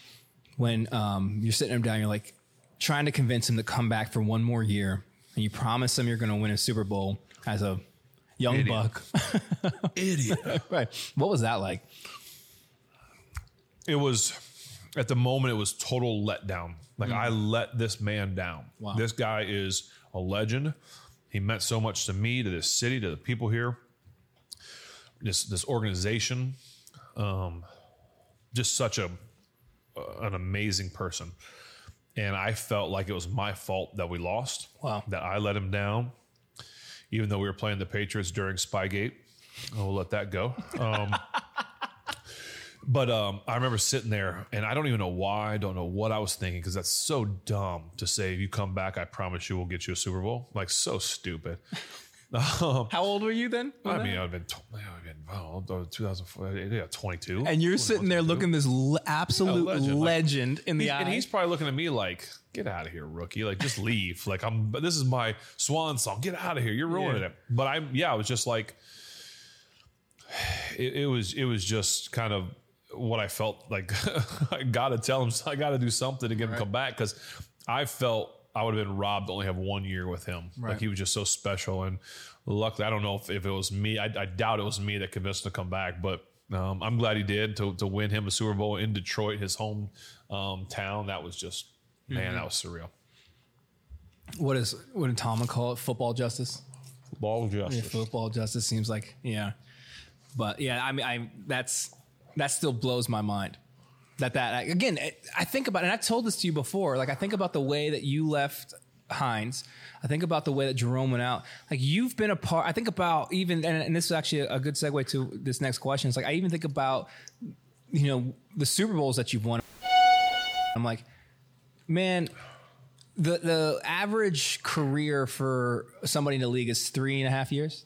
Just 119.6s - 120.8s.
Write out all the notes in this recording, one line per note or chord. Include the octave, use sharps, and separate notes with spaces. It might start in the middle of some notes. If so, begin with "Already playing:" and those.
F#5
F#5